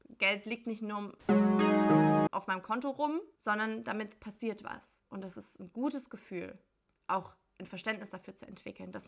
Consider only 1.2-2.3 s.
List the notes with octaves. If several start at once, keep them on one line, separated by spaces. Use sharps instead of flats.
F#3 G#3
D#4 G#4
D#3 F#3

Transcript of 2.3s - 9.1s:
auf meinem Konto rum, sondern damit passiert was. Und das ist ein gutes Gefühl, auch ein Verständnis dafür zu entwickeln, dass